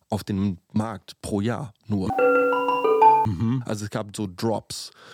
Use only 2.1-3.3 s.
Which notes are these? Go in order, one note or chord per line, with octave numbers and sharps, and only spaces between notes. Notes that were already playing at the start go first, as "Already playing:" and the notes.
Already playing: C#4
B4
B4
B5
B5
A4
A5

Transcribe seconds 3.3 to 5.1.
Mhm. Also es gab so Drops.